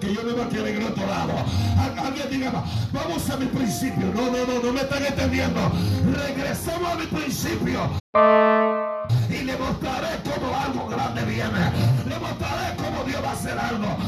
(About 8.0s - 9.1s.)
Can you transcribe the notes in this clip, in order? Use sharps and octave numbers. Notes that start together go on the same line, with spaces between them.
A3 D#5 C6 D6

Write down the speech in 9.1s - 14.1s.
y le mostraré cómo algo grande viene. Le mostraré cómo Dios va a hacer algo.